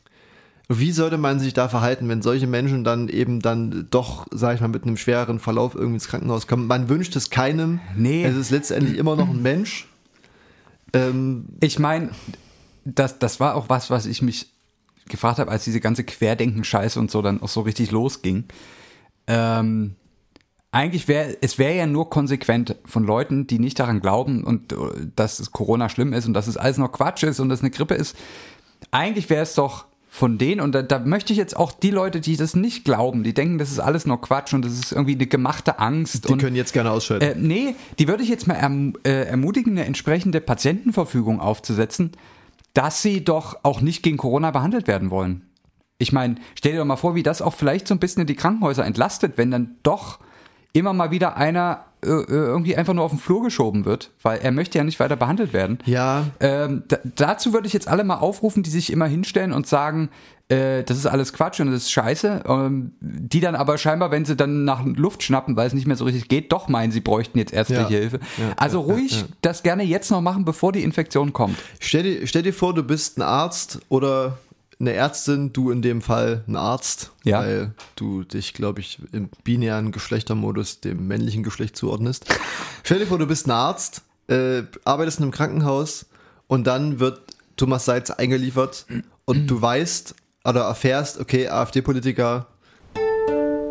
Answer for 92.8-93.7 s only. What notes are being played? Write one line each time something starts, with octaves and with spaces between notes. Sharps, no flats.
A4
D4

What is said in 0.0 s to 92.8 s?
wie sollte man sich da verhalten, wenn solche Menschen dann eben dann doch, sag ich mal, mit einem schwereren Verlauf irgendwie ins Krankenhaus kommen? Man wünscht es keinem. Nee. Es ist letztendlich immer noch ein Mensch. Ähm, Ich meine, das, das war auch was, was ich mich gefragt habe, als diese ganze Querdenken-Scheiße und so dann auch so richtig losging. Ähm, eigentlich wäre, es wäre ja nur konsequent von Leuten, die nicht daran glauben und äh, dass es Corona schlimm ist und dass es alles noch Quatsch ist und dass es eine Grippe ist. Eigentlich wäre es doch von denen, und da, da möchte ich jetzt auch die Leute, die das nicht glauben, die denken, das ist alles nur Quatsch und das ist irgendwie eine gemachte Angst die und können jetzt gerne ausschalten. äh, nee, die würde ich jetzt mal erm äh, ermutigen, eine entsprechende Patientenverfügung aufzusetzen, dass sie doch auch nicht gegen Corona behandelt werden wollen. Ich meine, stell dir doch mal vor, wie das auch vielleicht so ein bisschen die Krankenhäuser entlastet, wenn dann doch immer mal wieder einer äh, äh, irgendwie einfach nur auf den Flur geschoben wird, weil er möchte ja nicht weiter behandelt werden. ja, Ähm, da, dazu würde ich jetzt alle mal aufrufen, die sich immer hinstellen und sagen, äh, das ist alles Quatsch und das ist scheiße. Ähm, die dann aber scheinbar, wenn sie dann nach Luft schnappen, weil es nicht mehr so richtig geht, doch meinen, sie bräuchten jetzt ärztliche Ja. Hilfe. Ja, also ja, ruhig das gerne jetzt noch machen, bevor die Infektion kommt. stell dir, stell dir vor, du bist ein Arzt oder eine Ärztin, du in dem Fall ein Arzt, Ja. weil du dich, glaube ich, im binären Geschlechtermodus dem männlichen Geschlecht zuordnest. stell dir vor, du bist ein Arzt, äh, arbeitest in einem Krankenhaus und dann wird Thomas Seitz eingeliefert und du weißt oder erfährst, okay, AfD-Politiker